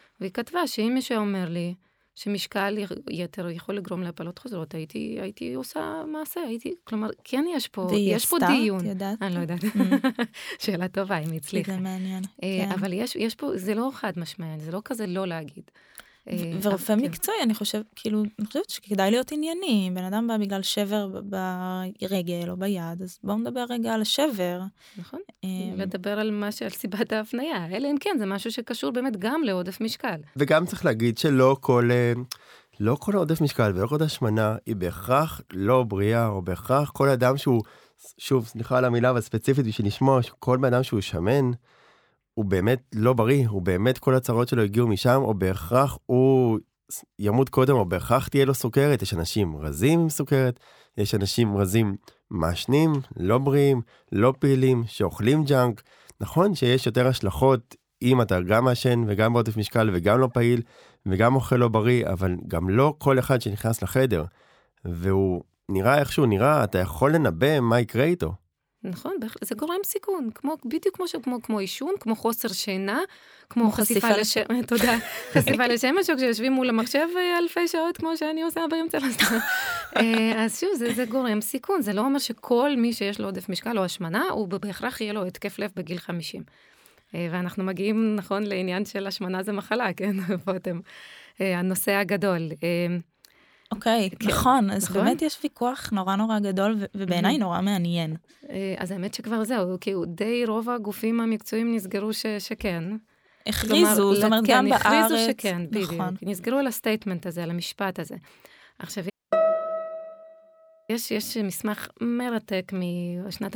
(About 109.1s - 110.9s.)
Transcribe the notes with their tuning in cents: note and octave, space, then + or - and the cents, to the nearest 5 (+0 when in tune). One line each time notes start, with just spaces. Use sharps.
E5 -35